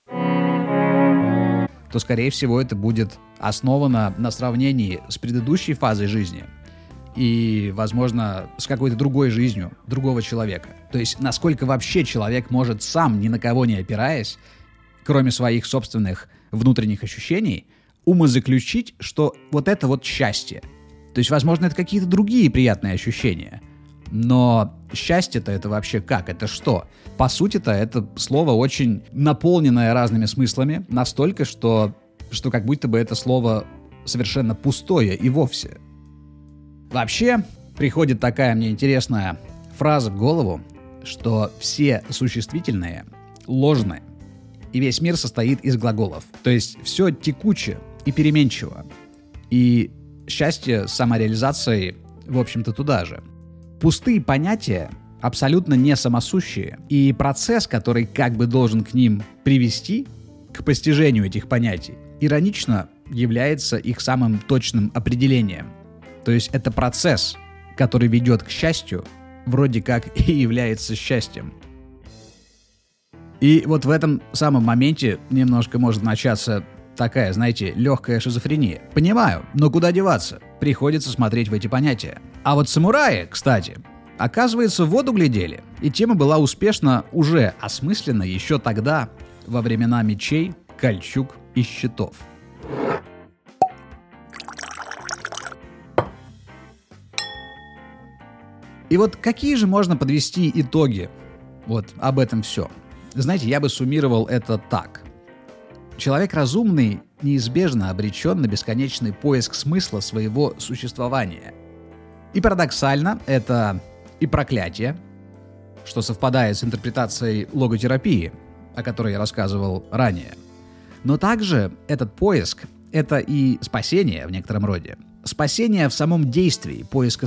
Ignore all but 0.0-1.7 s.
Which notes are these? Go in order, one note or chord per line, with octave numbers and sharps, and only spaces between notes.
C#3 F3 B3
C#3 F3 G#3 C#4
A#2 F#3 C#4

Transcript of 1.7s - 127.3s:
то, скорее всего, это будет основано на сравнении с предыдущей фазой жизни– и, возможно, с какой-то другой жизнью другого человека. То есть, насколько вообще человек может сам, ни на кого не опираясь, кроме своих собственных внутренних ощущений, умозаключить, что вот это вот счастье. То есть, возможно, это какие-то другие приятные ощущения. Но счастье-то это вообще как? Это что? По сути-то это слово очень наполненное разными смыслами, настолько, что, что как будто бы это слово совершенно пустое и вовсе. Вообще, приходит такая мне интересная фраза в голову, что все существительные ложны, и весь мир состоит из глаголов. То есть все текуче и переменчиво. И счастье с в общем-то, туда же. Пустые понятия абсолютно не самосущие, и процесс, который как бы должен к ним привести, к постижению этих понятий, иронично является их самым точным определением– то есть это процесс, который ведет к счастью, вроде как и является счастьем. И вот в этом самом моменте немножко может начаться такая, знаете, легкая шизофрения. Понимаю, но куда деваться? Приходится смотреть в эти понятия. А вот самураи, кстати, оказывается, в воду глядели. И тема была успешно уже осмыслена еще тогда, во времена мечей, кольчуг и щитов. И вот какие же можно подвести итоги вот об этом все? Знаете, я бы суммировал это так. Человек разумный неизбежно обречен на бесконечный поиск смысла своего существования. И парадоксально, это и проклятие, что совпадает с интерпретацией логотерапии, о которой я рассказывал ранее. Но также этот поиск— это и спасение в некотором роде— спасение в самом действии поиска